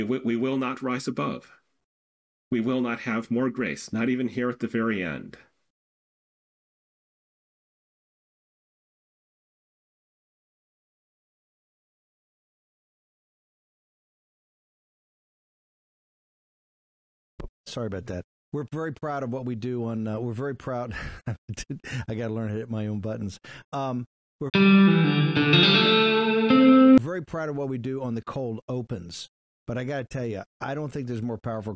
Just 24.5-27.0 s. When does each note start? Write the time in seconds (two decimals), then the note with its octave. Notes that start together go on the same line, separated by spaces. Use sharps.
24.55 G3
24.87 E3
25.04 D3
25.36 D3
25.53 F3
25.63 G3
25.74 A3
26.50 C4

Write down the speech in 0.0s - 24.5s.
we will not rise above. We will not have more grace, not even here at the very end. Sorry about that. We're very proud of what we do on. Uh, we're very proud. I got to learn to hit my own buttons. Um, we're